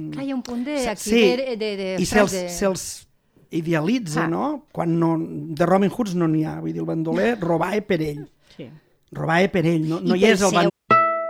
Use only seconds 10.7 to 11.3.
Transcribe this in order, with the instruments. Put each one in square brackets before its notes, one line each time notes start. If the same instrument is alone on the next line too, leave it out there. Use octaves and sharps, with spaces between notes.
[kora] E5